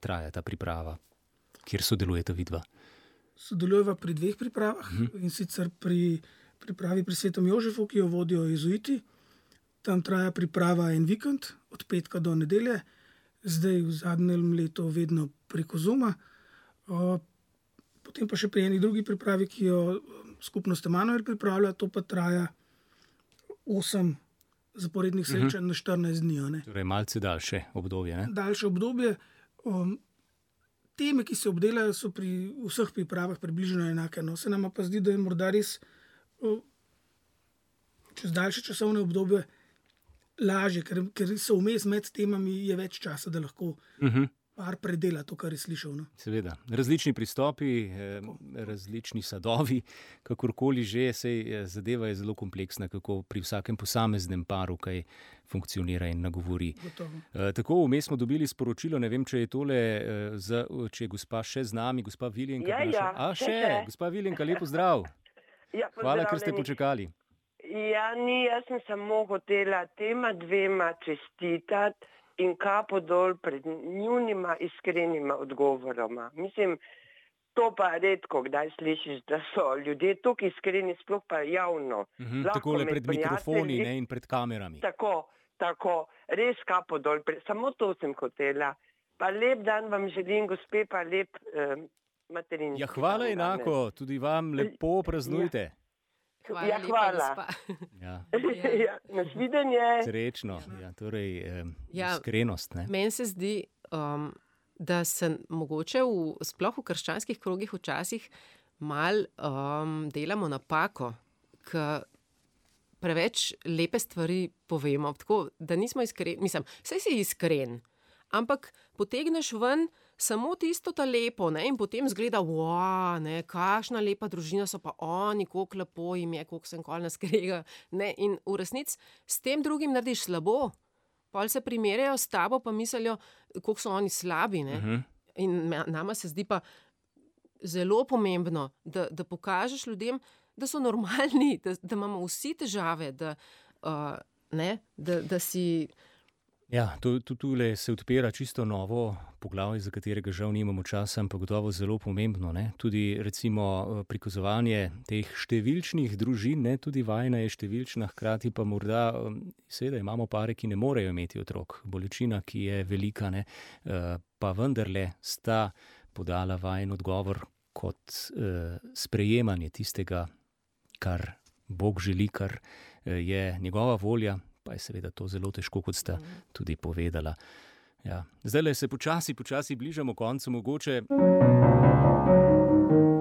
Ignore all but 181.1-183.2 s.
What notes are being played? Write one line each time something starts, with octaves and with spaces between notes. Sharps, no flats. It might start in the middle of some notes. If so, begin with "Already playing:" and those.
Already playing: C#4
F#3
B2
C#2
C#2
C#2
F#3
G#2
G#2
D#3